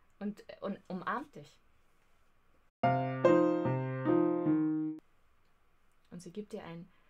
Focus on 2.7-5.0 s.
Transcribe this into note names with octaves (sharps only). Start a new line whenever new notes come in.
C3 F5
F3 D#4 C5
C3
F3 D#4
D#3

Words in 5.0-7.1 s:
Und sie gibt dir ein